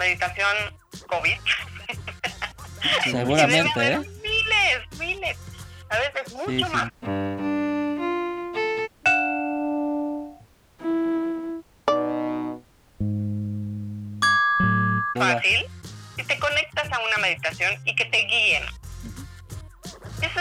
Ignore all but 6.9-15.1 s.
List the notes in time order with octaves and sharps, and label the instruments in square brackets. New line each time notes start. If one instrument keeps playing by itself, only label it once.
[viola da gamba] G2
D4
F4
A4
[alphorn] D4 [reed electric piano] F5 F#5 [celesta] E7
[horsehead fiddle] E4
[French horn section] B2 D#4 [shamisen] D5
[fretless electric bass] G#2
[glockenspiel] D6 G#6
[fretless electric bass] A2 F#3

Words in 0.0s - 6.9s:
meditación COVID. Seguramente, ¿eh? Miles, miles. A veces es mucho más